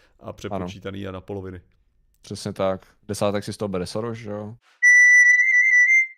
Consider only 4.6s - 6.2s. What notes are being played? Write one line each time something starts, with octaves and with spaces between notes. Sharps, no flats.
B6
C7
B6
C7
B6
C7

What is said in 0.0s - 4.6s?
a přepočítaný ano. a na poloviny. Přesně tak. Desátek si z toho bere Soros, že jo?